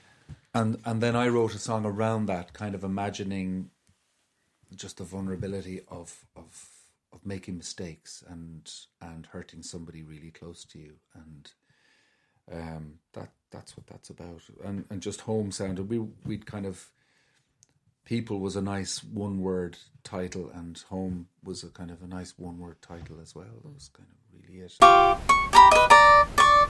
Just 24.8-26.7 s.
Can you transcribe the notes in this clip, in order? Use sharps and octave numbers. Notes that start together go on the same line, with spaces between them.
F4 G4 C#6 D6
C#6
G4 A#5 B5
B4 D#5
D5 A#5
D5 C#6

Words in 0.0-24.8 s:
And and then I wrote a song around that, kind of imagining just the vulnerability of of of making mistakes and and hurting somebody really close to you and um, that that's what that's about, and and just home sounded. We we'd kind of people was a nice one word title, and home was a kind of a nice one word title as well. That was kind of really it.